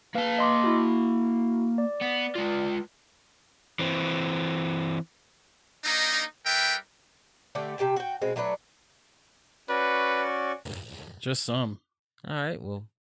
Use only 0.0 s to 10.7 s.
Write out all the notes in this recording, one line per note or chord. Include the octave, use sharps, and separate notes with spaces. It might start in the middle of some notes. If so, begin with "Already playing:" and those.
A#3 B4 F5 A5
D#5 C6 D6
E4 F#4
D5
B3
G#3 F4
E3 C4
A#3 D4 D#4
G3 A#4 B4 E5 G5
D3 A3 G4 D5
C3 G4 G5 A5
F#4 G5
B2 G#3 C4
F#3 A3 D4 B4
C#4 F#4 B4 D5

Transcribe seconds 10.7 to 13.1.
Just some. All right. Well,